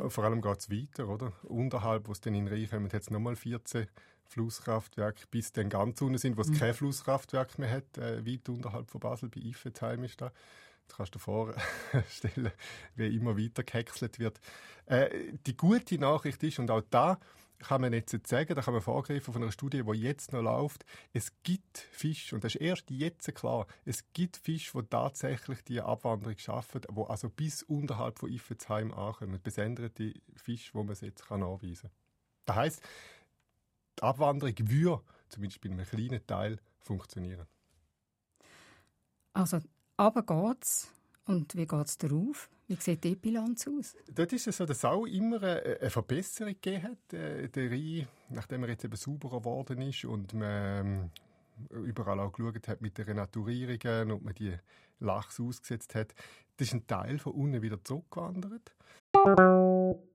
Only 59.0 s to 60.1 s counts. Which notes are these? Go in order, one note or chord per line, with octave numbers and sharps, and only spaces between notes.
G4
G3
F#3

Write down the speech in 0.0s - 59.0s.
Ja, vor allem geht es weiter, oder? Unterhalb, wo es dann in Rhein kommt, hat es nochmal 14 Flusskraftwerke, bis dann ganz unten sind, wo es mhm. kein Flusskraftwerk mehr hat, äh, weit unterhalb von Basel, bei Iffezheim ist da. Du kannst dir vorstellen, wie immer weiter gehäckselt wird. Äh, die gute Nachricht ist, und auch da kann man jetzt sagen, da kann man vorgreifen von einer Studie, die jetzt noch läuft, es gibt Fische, und das ist erst jetzt klar, es gibt Fische, die tatsächlich die Abwanderung schaffen, die also bis unterhalb von Iffezheim ankommen. Besenderte Fische, die man jetzt anweisen kann. Das heisst, die Abwanderung würde, zumindest bei einem kleinen Teil, funktionieren. Also aber geht's. Und wie geht es darauf? Wie sieht die Bilanz aus? Dort ist es so, dass es auch immer eine Verbesserung gegeben hat. Äh, der Rhein, nachdem er jetzt eben sauberer geworden ist und man ähm, überall auch geschaut hat mit den Renaturierungen und man die Lachs ausgesetzt hat, das ist ein Teil von unten wieder zurückgewandert.